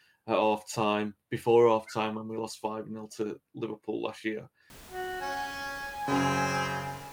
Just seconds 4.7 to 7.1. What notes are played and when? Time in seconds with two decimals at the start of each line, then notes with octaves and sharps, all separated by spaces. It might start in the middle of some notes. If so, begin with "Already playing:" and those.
4.89 F#4
5.21 C#4 G#5
6.08 F#2 C#3 C4